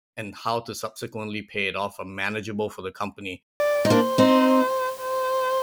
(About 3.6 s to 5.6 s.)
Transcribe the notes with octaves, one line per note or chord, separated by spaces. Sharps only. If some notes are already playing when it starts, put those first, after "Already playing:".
Already playing: D5
D#4
A#3 D4 C5
C4 D#4
C5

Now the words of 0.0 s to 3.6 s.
and how to subsequently pay it off are manageable for the company